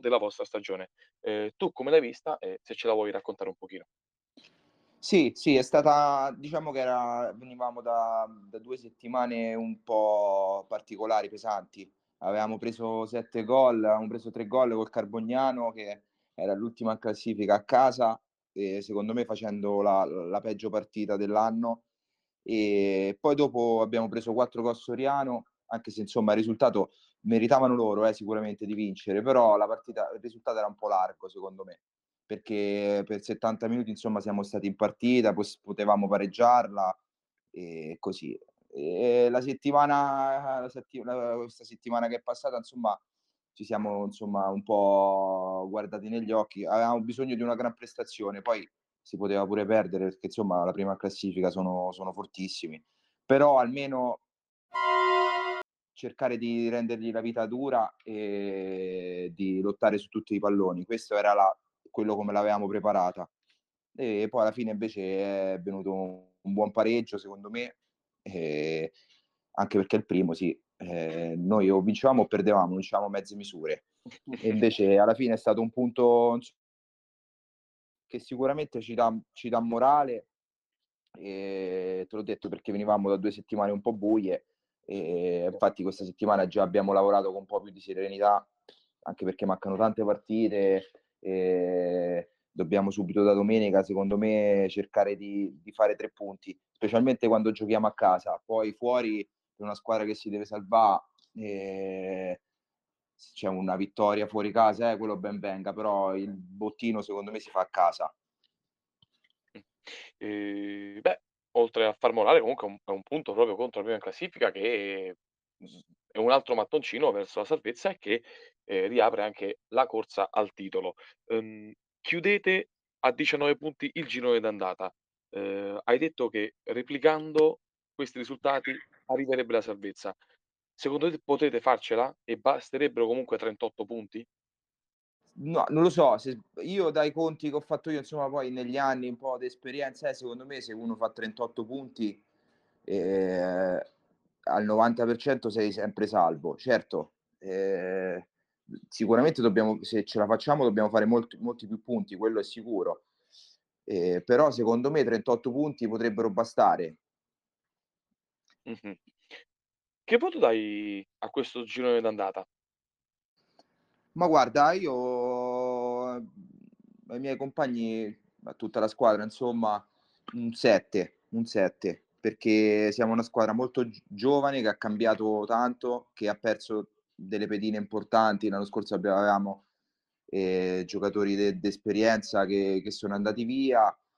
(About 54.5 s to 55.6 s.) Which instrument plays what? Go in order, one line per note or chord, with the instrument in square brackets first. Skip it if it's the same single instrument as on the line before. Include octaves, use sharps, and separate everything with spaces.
[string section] F#4 D#5 F5 [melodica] B5 C6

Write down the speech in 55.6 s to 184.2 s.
cercare di rendergli la vita dura e di lottare su tutti i palloni. Questo era la quello come l'avevamo preparata. E poi alla fine invece è venuto un buon pareggio secondo me, ehm, anche perché il primo sì, ehm, noi o vincevamo o perdevamo, non c'avevamo mezze misure. E invece alla fine è stato un punto che sicuramente ci dà ci dà morale, ehm, te l'ho detto perché venivamo da 2 settimane un po' buie, e infatti questa settimana già abbiamo lavorato con un po' più di serenità, anche perché mancano tante partite, e dobbiamo subito da domenica, secondo me, cercare di di fare 3 punti, specialmente quando giochiamo a casa. Poi fuori è una squadra che si deve salvà, ehm, se c'è una vittoria fuori casa, eh, quello ben venga, però il bottino secondo me si fa a casa. Ehm, beh, oltre a far morale comunque è un è un punto proprio contro la prima classifica che, è un altro mattoncino verso la salvezza e che, ehm, riapre anche la corsa al titolo. Uhm, chiudete a 19 punti il girone d'andata. Ehm, hai detto che replicando questi risultati arriverebbe la salvezza. Secondo te potete farcela e basterebbero comunque 38 punti? No, non lo so, se io dai conti che ho fatto io, insomma, poi negli anni un po' di esperienza, eh, secondo me se uno fa 38 punti, ehm, al 90% sei sempre salvo. Certo, ehm, sicuramente dobbiamo se ce la facciamo dobbiamo fare molti molti più punti, quello è sicuro. Ehm, però secondo me 38 punti potrebbero bastare. Mh-mh. Che voto dai a questo girone d'andata? Ma guarda, io, ai miei compagni, a tutta la squadra insomma, un 7, un 7, perché siamo una squadra molto giovane che ha cambiato tanto, che ha perso delle pedine importanti. L'anno scorso avevamo, ehm, giocatori de d'esperienza che che sono andati via,